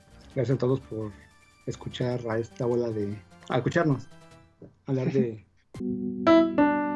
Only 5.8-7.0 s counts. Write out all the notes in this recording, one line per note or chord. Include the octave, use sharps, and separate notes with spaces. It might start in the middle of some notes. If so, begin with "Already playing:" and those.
Already playing: G3 B3 F#4
E4
D4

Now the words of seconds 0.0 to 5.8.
gracias a todos por escuchar a esta bola de... a escucharnos. Hablar de...